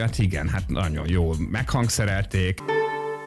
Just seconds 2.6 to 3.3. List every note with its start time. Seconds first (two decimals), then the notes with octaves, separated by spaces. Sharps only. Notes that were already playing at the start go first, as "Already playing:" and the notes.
Already playing: D3 G3
2.68 A4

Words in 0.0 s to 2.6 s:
hogy igen, hát nagyon jó meghangszerelték,